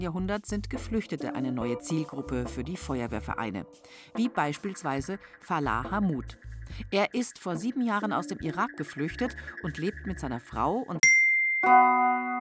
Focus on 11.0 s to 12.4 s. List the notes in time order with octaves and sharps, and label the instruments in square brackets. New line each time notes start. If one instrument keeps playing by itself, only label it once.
[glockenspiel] C7
[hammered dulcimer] B3 F#4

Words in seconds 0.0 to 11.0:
Jahrhundert sind Geflüchtete eine neue Zielgruppe für die Feuerwehrvereine, wie beispielsweise Falah Hamud. Er ist vor sieben Jahren aus dem Irak geflüchtet und lebt mit seiner Frau und